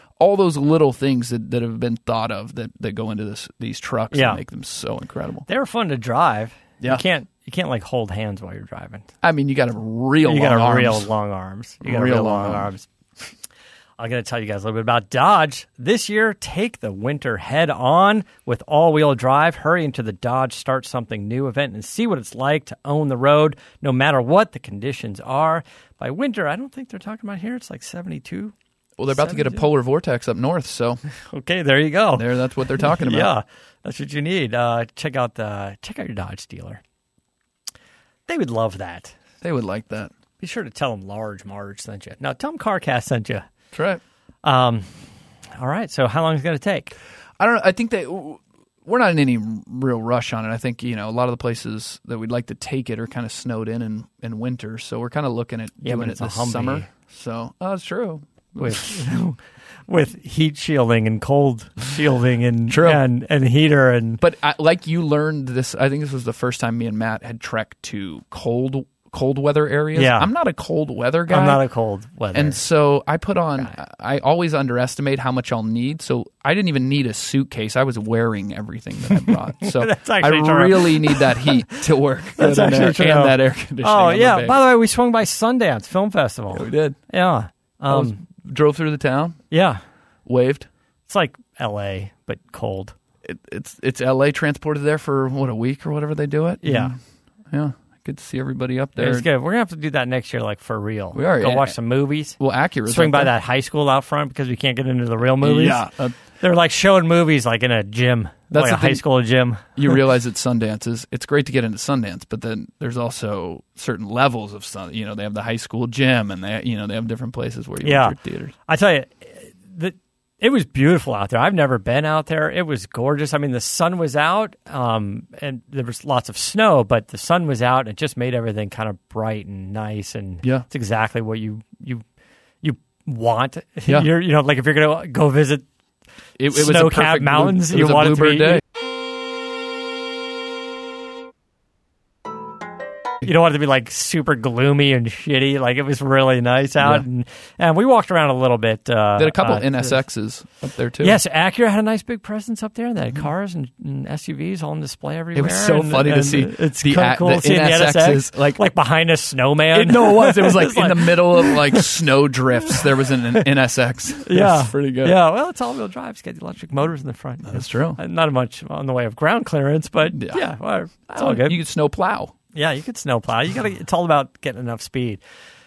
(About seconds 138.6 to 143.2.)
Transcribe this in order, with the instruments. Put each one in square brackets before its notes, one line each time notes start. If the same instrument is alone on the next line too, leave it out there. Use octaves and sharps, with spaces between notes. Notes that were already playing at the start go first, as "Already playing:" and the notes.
[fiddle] C4 A#4
[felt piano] E1 A3 E6 [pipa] B5
[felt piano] F2 [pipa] G#3
[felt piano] C5 D5 A#6
[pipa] B3 A#4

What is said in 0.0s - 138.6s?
all those little things that, that have been thought of that, that go into this these trucks Yeah. and make them so incredible. They were fun to drive. Yeah. You can't you can't like hold hands while you're driving. I mean, you got a real you long got a arms. real long arms. You got Real real, long long, arms. arms. I'm going to tell you guys a little bit about Dodge. This year, take the winter head on with all wheel drive. Hurry into the Dodge Start Something New event and see what it's like to own the road no matter what the conditions are. By winter, I don't think they're talking about here. It's like 72. Well, they're about to get a polar vortex up north, so Okay, there you go. there that's what they're talking about. Yeah, that's what you need. Uh, check out the check out your Dodge dealer. They would love that. They would like that. Be sure to tell them Large Marge sent you. Now tell them CarCast sent you. That's right. Um, all right. So how long is it going to take? I don't know. I think that we're not in any real rush on it. I think you know a lot of the places that we'd like to take it are kind of snowed in in, in winter, so we're kind of looking at Yeah, doing it this Humvee. summer. So oh, that's true. With with heat shielding and cold shielding and True. and and heater and But I, like you learned this, I think this was the first time me and Matt had trekked to cold cold weather areas. Yeah. I'm not a cold weather guy. I'm not a cold weather. and so I put on. I always underestimate how much I'll need. So I didn't even need a suitcase. I was wearing everything that I brought. So That's I really need that heat to work. That's and, actually true. and that air conditioning. oh yeah. By the way, we swung by Sundance Film Festival. we did. Yeah. Um, drove through the town, yeah. waved. It's like L.A. but cold. It, it's it's L.A. transported there for what a week or whatever they do it. Yeah. yeah. Good to see everybody up there. It's good. We're gonna have to do that next year, like for real. We are, Go yeah. watch some movies. Well, accurate. Swing by that high school out front because we can't get into the real movies. Yeah, uh, They're like showing movies like in a gym. That's like the a high thing. school gym. you realize at Sundance is it's great to get into Sundance, but then there's also certain levels of Sun. You know, they have the high school gym, and they you know they have different places where you Yeah. enter theaters. I tell you, the, it was beautiful out there. I've never been out there. It was gorgeous. I mean, the sun was out, um, and there was lots of snow, but the sun was out. And it just made everything kind of bright and nice, and Yeah. it's exactly what you you you want. Yeah. you're, you know, like if you're gonna go visit it, it was perfect blue- mountains. it you was want it to be day.